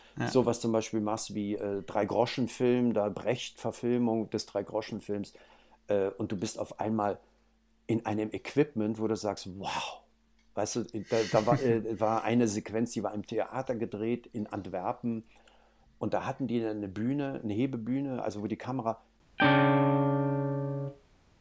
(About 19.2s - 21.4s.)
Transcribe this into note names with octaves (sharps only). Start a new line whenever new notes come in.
C#3 D4 G5